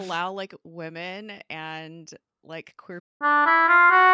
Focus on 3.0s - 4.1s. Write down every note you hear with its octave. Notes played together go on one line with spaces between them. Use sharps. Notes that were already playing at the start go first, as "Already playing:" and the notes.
D4
E4
F4
F#4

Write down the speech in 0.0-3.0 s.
allow like women and like queer